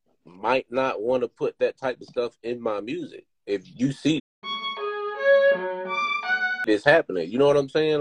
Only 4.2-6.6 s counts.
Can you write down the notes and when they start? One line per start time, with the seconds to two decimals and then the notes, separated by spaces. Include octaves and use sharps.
4.44 C#6
4.80 G#4
5.18 C#5
5.55 F#3
5.88 D6
6.26 F#5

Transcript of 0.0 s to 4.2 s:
might not want to put that type of stuff in my music if you see